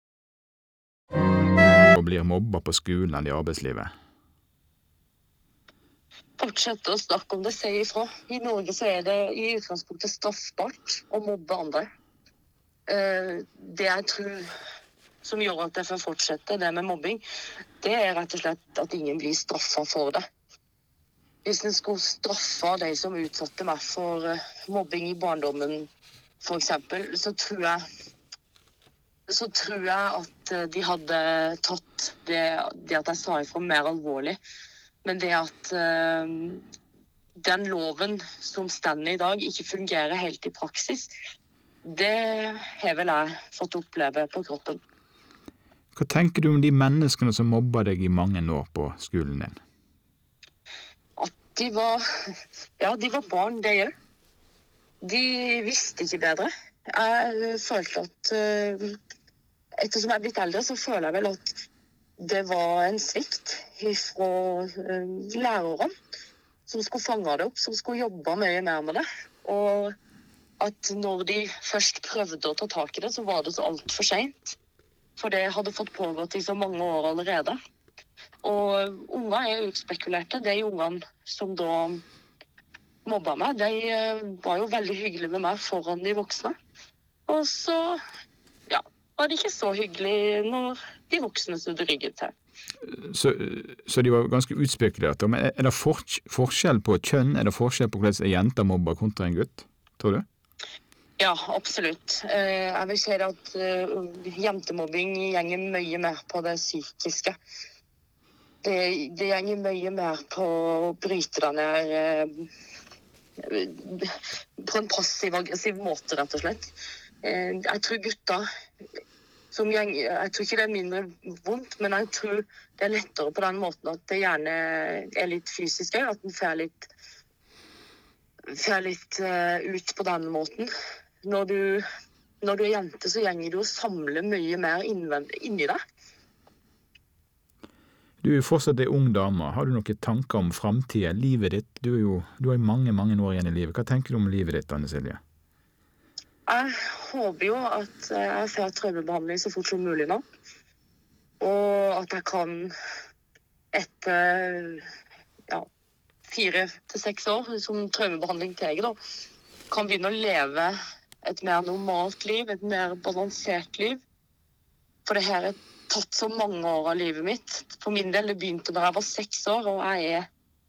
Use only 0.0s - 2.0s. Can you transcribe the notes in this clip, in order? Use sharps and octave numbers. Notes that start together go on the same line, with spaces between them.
F#2 D#3 C5
F3 G3 E5 G#6